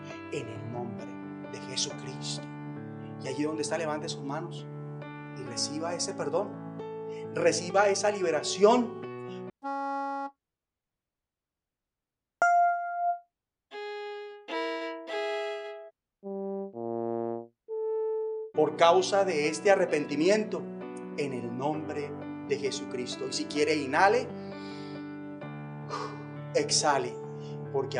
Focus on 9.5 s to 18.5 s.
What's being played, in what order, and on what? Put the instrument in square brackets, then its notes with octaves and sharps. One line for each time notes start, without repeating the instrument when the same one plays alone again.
[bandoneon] C#4
[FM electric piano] F5
[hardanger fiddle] G#4
E4 A#4
G#4 E5
[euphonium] G3
A#2
A4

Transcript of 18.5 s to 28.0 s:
por causa de este arrepentimiento en el nombre de Jesucristo. Y si quiere, inhale, exhale, porque